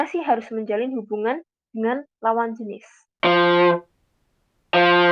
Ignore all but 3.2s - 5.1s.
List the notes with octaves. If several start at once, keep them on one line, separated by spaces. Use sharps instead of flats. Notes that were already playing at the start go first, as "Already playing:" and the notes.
F3
F3